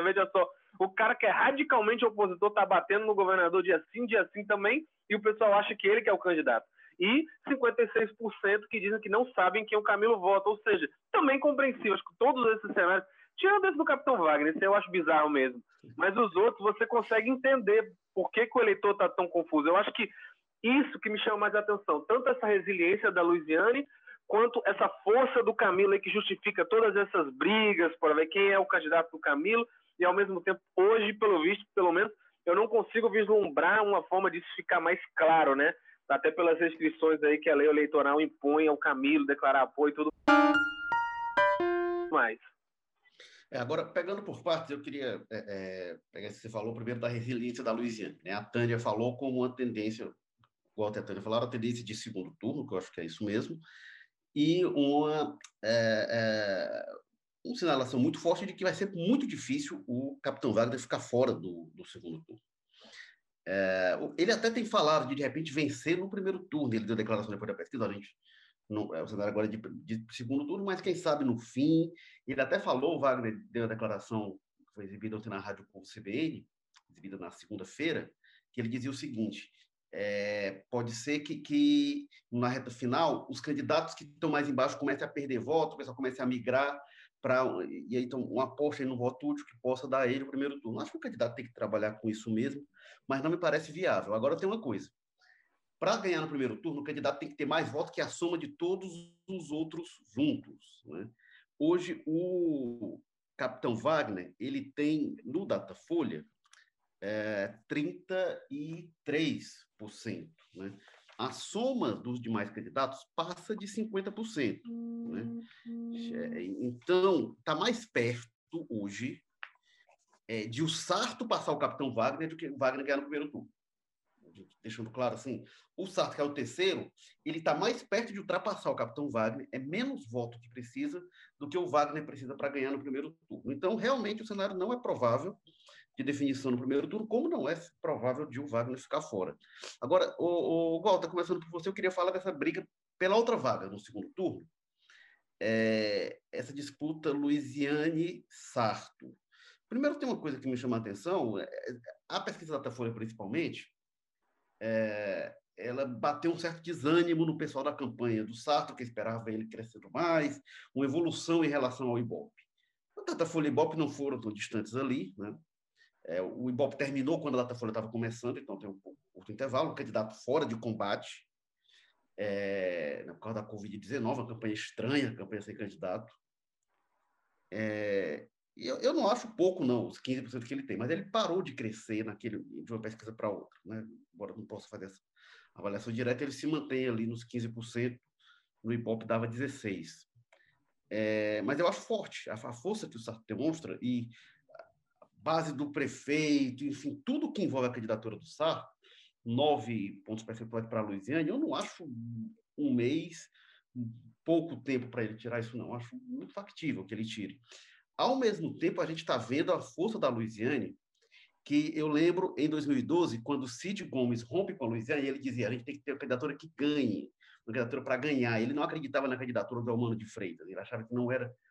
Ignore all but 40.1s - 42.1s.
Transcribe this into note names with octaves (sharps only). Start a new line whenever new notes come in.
D4 D#4 G#5 D6 F6
F6
A#5
D5 B5 G6
F4